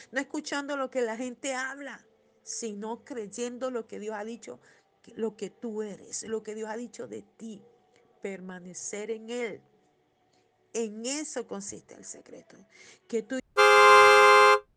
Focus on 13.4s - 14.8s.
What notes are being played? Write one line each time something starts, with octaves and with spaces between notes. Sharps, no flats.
G#4 C5 C6 D6 F6